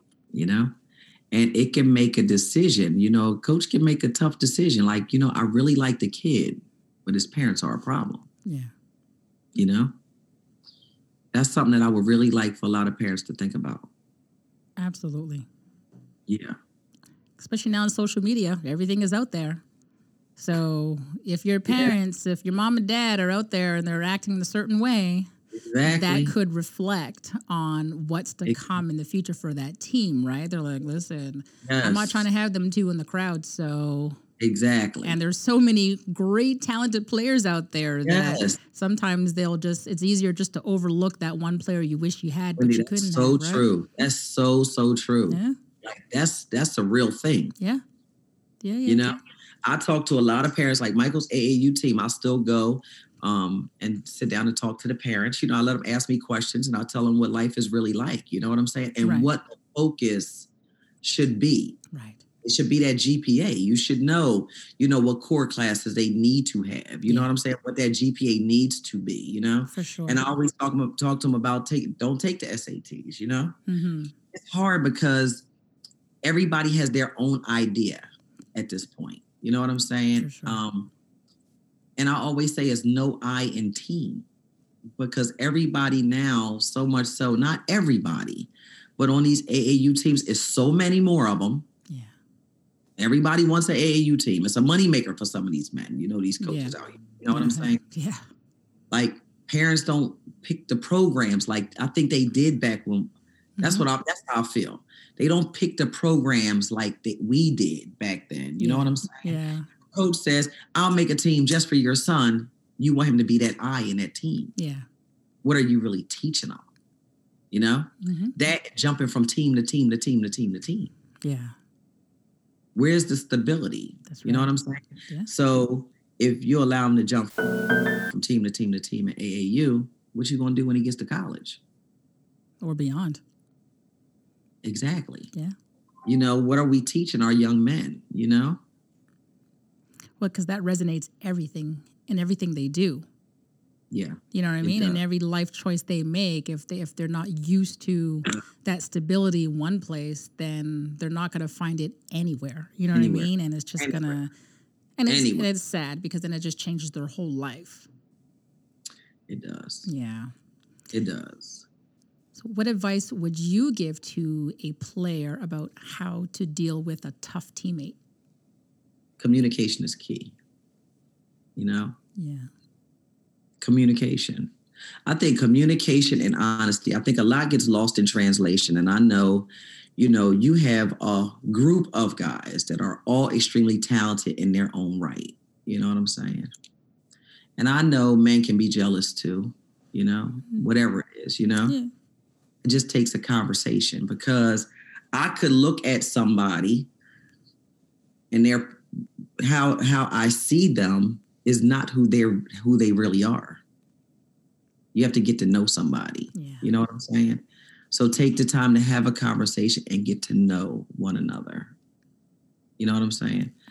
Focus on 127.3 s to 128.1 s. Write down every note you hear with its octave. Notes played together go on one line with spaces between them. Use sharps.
B2 F#3 A3 F#6
B2 F#3 A3 G6
A6